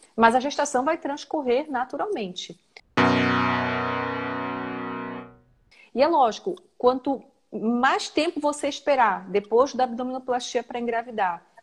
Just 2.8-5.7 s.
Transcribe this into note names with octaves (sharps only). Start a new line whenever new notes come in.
F#2 B2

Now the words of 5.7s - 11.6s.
E é lógico, quanto mais tempo você esperar depois da abdominoplastia para engravidar,